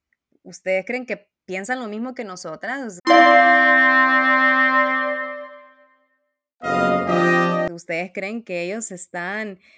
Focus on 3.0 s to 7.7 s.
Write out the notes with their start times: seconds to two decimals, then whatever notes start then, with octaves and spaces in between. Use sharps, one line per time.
3.07 C4 E4 D5 F5 C6
6.63 F#1 F2 B3 D#5 F5
7.07 F3 C4 D4 G4 D#5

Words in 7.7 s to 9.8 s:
¿Ustedes creen que ellos están